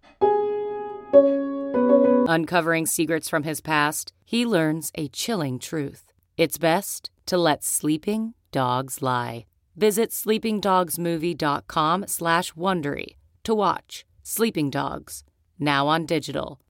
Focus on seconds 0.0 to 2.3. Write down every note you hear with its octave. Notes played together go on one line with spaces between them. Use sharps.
G#4 G#5
C#4 C#5
B3 B4
C#4 C#5
B3 B4